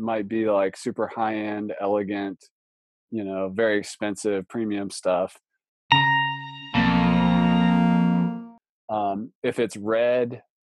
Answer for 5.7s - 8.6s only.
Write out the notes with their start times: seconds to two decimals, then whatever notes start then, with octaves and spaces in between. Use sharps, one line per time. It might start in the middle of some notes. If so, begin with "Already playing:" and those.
5.92 C#3 A#5
6.75 B1 F2 A#3 B3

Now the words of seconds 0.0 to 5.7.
might be like super high end, elegant, you know, very expensive premium stuff.